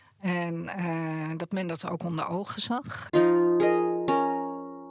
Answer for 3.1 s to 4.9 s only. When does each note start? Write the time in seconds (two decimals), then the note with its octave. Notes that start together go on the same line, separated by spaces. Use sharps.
3.13 F3 D#4 F4
3.60 G#4 A#4 D#5
4.08 C#4 A#4